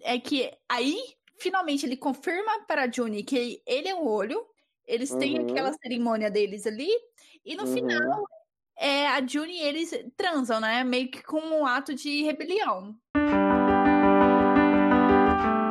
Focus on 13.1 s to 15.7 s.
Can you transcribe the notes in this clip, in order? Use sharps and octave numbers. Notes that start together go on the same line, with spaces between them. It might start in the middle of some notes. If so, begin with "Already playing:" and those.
D4
G3
B3
G4
D4
G3
B3
G4
D4
G3
B3
G4
G4
A3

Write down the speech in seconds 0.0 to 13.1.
É que aí, finalmente, ele confirma para a Juni que ele é o olho. Eles têm Uhum. aquela cerimônia deles ali. E no Uhum. final, é, a Juni e eles transam, né? Meio que com um ato de rebelião.